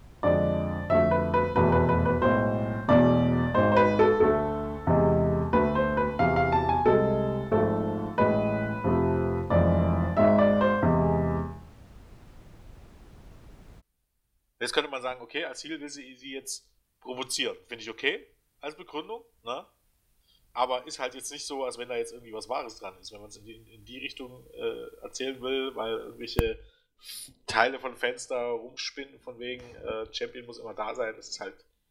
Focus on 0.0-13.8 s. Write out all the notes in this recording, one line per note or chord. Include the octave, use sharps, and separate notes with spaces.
F2 D3 G#3 D5
F2 D3 A3 E5
B4
B4
F1 E2 B2 A3 B4
B4
B4
B4
B1 A2 G#3 C5
E1 E2 B2 A3 D5
G#1 G#2 G#3 C5
C5
B4
A4
D2 D3 A3 A4
E2 C3 G#3
D2 D3 A3 B4
C5
B4
E2 C3 E3 F5
F5
A5
G#5
C2 C3 G#3 A4
G#1 G#2 F3 A3 A4
A1 A2 G#3 B4
F2 C3 F3 A3
F1 F2 E3 G#3 D5
G#1 G#2 G#3 E5
D5
C5
E2 C3 E3 G#3